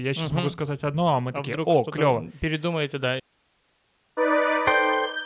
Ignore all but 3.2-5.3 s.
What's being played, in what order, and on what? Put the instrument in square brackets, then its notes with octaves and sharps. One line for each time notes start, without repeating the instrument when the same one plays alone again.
[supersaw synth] D#4 B4 D5
[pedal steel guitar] A4 C5 G5 [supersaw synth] G6